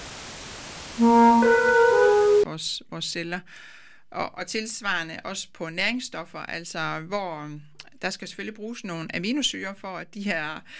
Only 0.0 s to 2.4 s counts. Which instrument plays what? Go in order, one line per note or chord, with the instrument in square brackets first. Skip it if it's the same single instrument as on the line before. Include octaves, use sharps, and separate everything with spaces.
[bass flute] A#3
[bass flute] A#4 [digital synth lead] B4
[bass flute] G#4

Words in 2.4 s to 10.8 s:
vores, vores celler. Og, og tilsvarende også på næringsstoffer, altså hvor der skal selvfølgelig bruges nogle aminosyre for, at de her